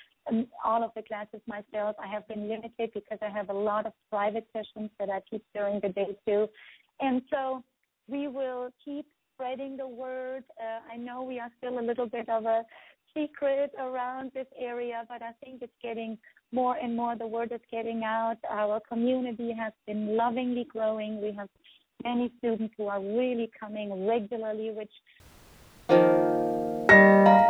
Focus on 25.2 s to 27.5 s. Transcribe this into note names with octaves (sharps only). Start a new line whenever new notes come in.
D#3 F3 A#3
G3 G4 D#5 A#6
G#3 F5 A#5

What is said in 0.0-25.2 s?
um, all of the classes myself. I have been limited because I have a lot of private sessions that I teach during the day too. And so we will keep spreading the word. Uh, I know we are still a little bit of a secret around this area, but I think it's getting more and more the word is getting out. Our community has been lovingly growing. We have many students who are really coming regularly, which